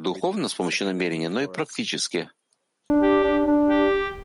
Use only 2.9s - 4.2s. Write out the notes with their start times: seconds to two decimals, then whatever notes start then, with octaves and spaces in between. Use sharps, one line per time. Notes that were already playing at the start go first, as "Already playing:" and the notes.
Already playing: D4
3.01 G4
3.23 D4
3.46 D4
3.68 G4